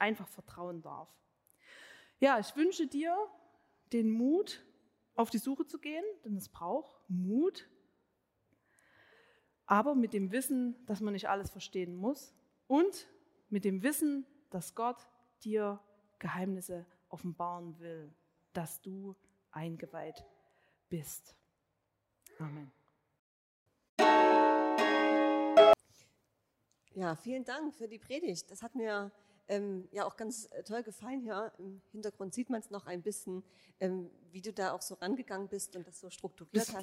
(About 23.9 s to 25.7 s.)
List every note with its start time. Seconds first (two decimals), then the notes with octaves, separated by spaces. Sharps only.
23.99 D#4 F#4 A4 C#5
24.78 D#4 G#4 C#5
25.57 G#4 C#5 E5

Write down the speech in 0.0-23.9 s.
einfach vertrauen darf. Ja, ich wünsche dir den Mut, auf die Suche zu gehen, denn es braucht Mut, aber mit dem Wissen, dass man nicht alles verstehen muss und mit dem Wissen, dass Gott dir Geheimnisse offenbaren will, dass du eingeweiht bist. Amen.